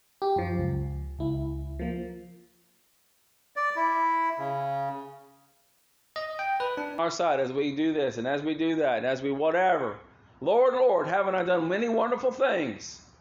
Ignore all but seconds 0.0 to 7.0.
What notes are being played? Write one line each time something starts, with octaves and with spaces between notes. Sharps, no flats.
G4
F#2 F3
C#2
C#2 E4
F3 A#3
D5
E4
C#3
D#5
G5
B4
D4